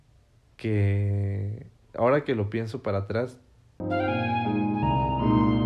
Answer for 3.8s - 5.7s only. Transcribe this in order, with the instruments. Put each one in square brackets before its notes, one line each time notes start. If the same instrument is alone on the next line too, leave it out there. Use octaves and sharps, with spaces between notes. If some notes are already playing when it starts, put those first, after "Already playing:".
Already playing: [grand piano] G2 F3 C4 D#4
[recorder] F5
G5
[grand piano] A#2 [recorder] G#5
[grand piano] G#3 D#4
[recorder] G#5
[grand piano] C2 [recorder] A#5
[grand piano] A#2 G#3 D#4 [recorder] C6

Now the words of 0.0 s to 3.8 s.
que ahora que lo pienso para atrás,